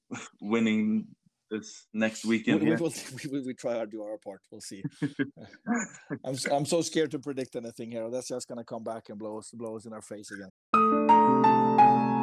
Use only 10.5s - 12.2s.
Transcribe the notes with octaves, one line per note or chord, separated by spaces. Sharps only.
A3 D#6
D4
A3 A#5
C3
C3 A5
A3
C3 G#5
A3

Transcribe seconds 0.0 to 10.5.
winning this next weekend. We, will, we, we, try to do our part. We'll see. I'm I'm so scared to predict anything here. That's just gonna come back and blow us blow us in our face again.